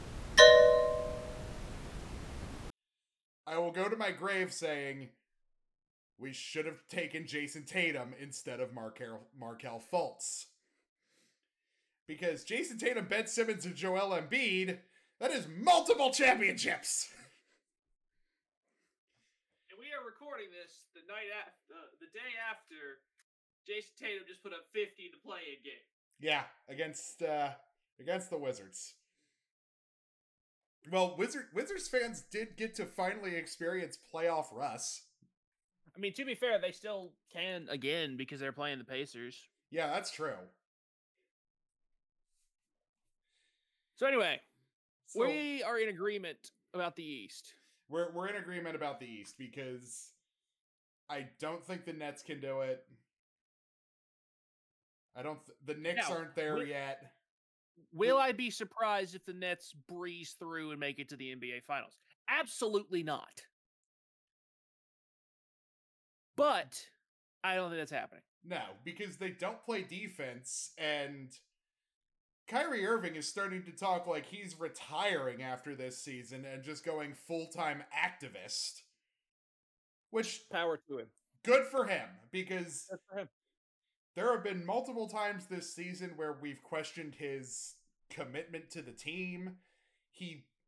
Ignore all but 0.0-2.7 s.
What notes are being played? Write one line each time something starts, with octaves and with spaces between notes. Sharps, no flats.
B4 D5 D#5 C6 A6 A#6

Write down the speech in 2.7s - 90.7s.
I will go to my grave saying we should have taken Jayson Tatum instead of Markelle Markelle Fultz. Because Jayson Tatum, Ben Simmons, and Joel Embiid, that is multiple championships. And we are recording this the night after, the, uh, the day after Jayson Tatum just put up 50 to play a game. Yeah, against uh against the Wizards. Well, Wizard Wizards fans did get to finally experience playoff Russ. I mean, to be fair, they still can again because they're playing the Pacers. Yeah, that's true. So anyway, So we are in agreement about the East. we're we're in agreement about the East because I don't think the Nets can do it. I don't. Th- the Knicks Now, aren't there we- yet. Will I be surprised if the Nets breeze through and make it to the NBA Finals? Absolutely not. But I don't think that's happening. No, because they don't play defense, and Kyrie Irving is starting to talk like he's retiring after this season and just going full time activist. Which Power to him. good for him because Good for him. There have been multiple times this season where we've questioned his commitment to the team. He